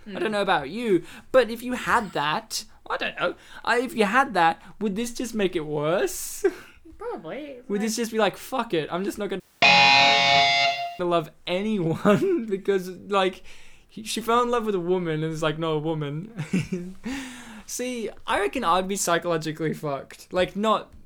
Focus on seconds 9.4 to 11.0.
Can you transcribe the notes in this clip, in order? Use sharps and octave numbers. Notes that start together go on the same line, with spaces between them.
F5 G#5